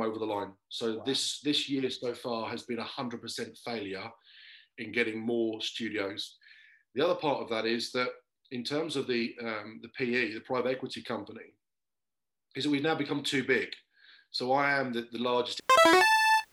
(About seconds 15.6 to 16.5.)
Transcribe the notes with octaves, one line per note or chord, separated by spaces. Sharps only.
C5
E5
E4
F#4
A5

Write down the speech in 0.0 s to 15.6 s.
over the line. So wow. this this year so far has been a hundred percent failure in getting more studios. The other part of that is that in terms of the um, the PE, the private equity company, is that we've now become too big. So I am the, the largest